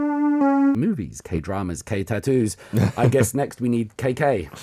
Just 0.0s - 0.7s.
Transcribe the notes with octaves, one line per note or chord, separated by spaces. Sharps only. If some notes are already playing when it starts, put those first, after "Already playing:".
Already playing: D4
C#4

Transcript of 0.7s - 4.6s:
movies, K dramas, K tattoos. I guess next we need KK.